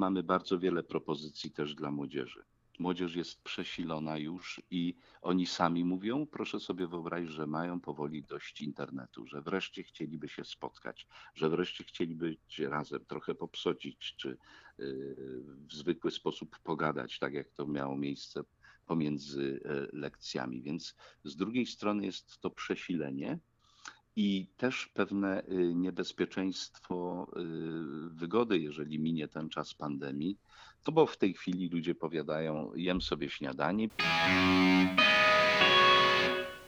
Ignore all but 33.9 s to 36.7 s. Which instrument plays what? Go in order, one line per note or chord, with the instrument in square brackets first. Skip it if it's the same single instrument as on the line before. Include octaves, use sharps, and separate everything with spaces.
[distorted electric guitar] E3 G#4
F#2
[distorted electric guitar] G#3 B3 [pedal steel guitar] D#5
[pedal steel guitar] F#4 C#5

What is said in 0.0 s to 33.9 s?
mamy bardzo wiele propozycji też dla młodzieży. Młodzież jest przesilona już i oni sami mówią, proszę sobie wyobrazić, że mają powoli dość internetu, że wreszcie chcieliby się spotkać, że wreszcie chcieliby się razem trochę popsocić, czy w zwykły sposób pogadać, tak jak to miało miejsce pomiędzy e, lekcjami. Więc z drugiej strony jest to przesilenie i też pewne e, niebezpieczeństwo e, wygody, jeżeli minie ten czas pandemii. To bo w tej chwili ludzie powiadają, jem sobie śniadanie,